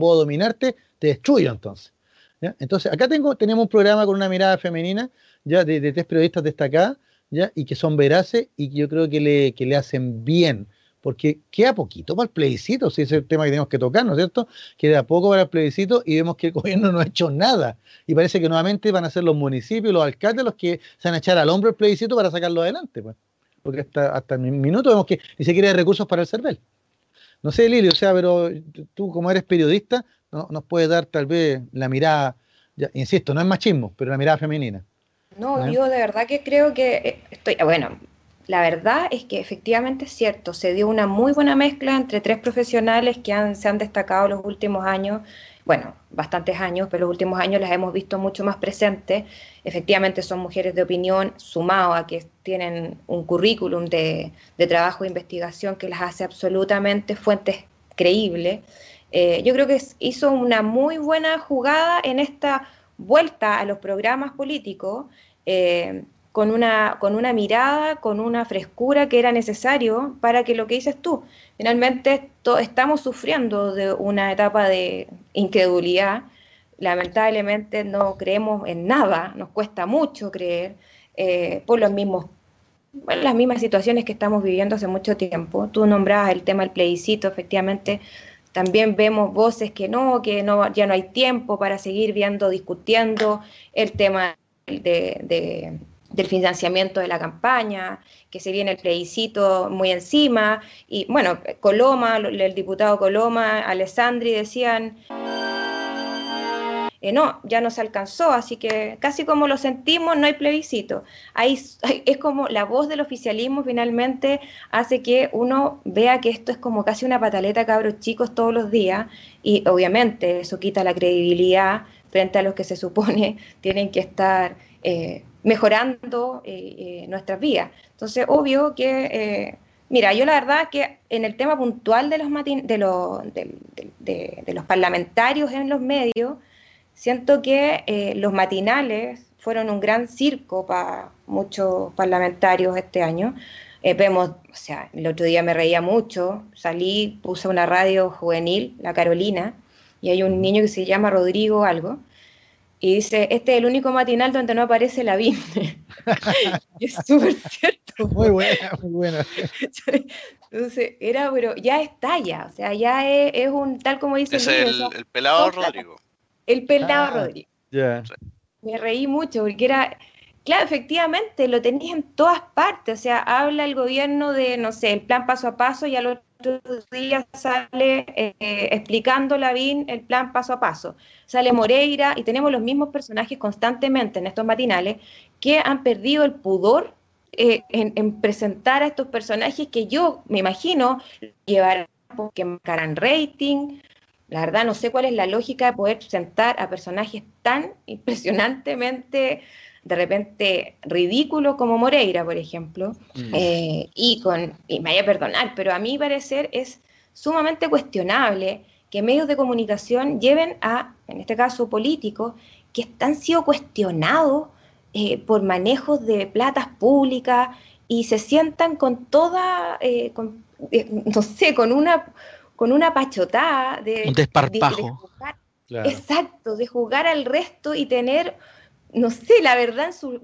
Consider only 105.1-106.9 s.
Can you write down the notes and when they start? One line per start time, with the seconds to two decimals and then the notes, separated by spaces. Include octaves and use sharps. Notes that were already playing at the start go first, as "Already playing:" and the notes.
Already playing: A#3 C#4 E4 G4
105.27 G6
105.95 G6
106.28 A#3 D#4 G#4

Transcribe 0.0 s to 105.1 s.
puedo dominarte, te destruyo entonces. Entonces, acá tengo, tenemos un programa con una mirada femenina, ya de tres periodistas destacadas, y que son veraces y que yo creo que le, que le hacen bien, porque queda poquito para el plebiscito, si es el tema que tenemos que tocar, ¿no es cierto? Queda poco para el plebiscito y vemos que el gobierno no ha hecho nada. Y parece que nuevamente van a ser los municipios, los alcaldes los que se van a echar al hombro el plebiscito para sacarlo adelante, pues. Porque hasta, hasta el minuto vemos que ni siquiera hay recursos para el CERVEL. No sé, Lili, o sea, pero tú como eres periodista, ¿no? nos puedes dar tal vez la mirada, insisto, no es machismo, pero la mirada femenina. No, yo de verdad que creo que eh, estoy, bueno, la verdad es que efectivamente es cierto, se dio una muy buena mezcla entre tres profesionales que han, se han destacado los últimos años, bueno, bastantes años, pero los últimos años las hemos visto mucho más presentes. Efectivamente son mujeres de opinión, sumado a que tienen un currículum de, trabajo e investigación que las hace absolutamente fuentes creíbles. Eh, yo creo que hizo una muy buena jugada en esta vuelta a los programas políticos eh, con, una, con una mirada, con una frescura que era necesario para que lo que dices tú, finalmente estamos sufriendo de una etapa de incredulidad, lamentablemente no creemos en nada, nos cuesta mucho creer eh, por los mismos las mismas situaciones que estamos viviendo hace mucho tiempo. Tú nombrabas el tema del plebiscito, efectivamente también vemos voces que no, que no, ya no hay tiempo para seguir viendo, discutiendo el tema de, del financiamiento de la campaña, que se viene el plebiscito muy encima, y bueno, Coloma, el diputado Coloma, Alessandri decían,